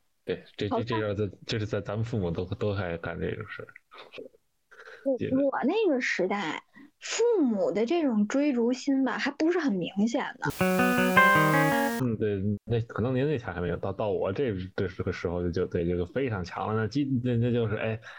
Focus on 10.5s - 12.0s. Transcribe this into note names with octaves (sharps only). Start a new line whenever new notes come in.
F#3
B3
F#3
G3 C5
D#3
C#4
A#3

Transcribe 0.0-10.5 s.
对，这这这要在，就是在咱们父母都都还干这种事儿。我我那个时代，父母的这种追逐心吧，还不是很明显的。